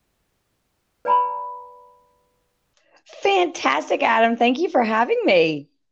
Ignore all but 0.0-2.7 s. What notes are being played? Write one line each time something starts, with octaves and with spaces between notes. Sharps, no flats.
B4 D5 G#5 A#5 B5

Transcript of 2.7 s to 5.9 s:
Fantastic, Adam. Thank you for having me.